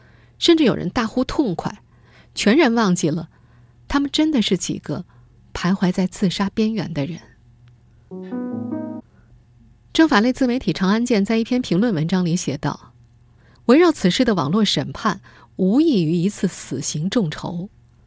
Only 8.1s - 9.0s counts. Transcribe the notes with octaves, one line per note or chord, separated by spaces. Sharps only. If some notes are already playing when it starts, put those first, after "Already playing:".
F#3
B3
A2
D#4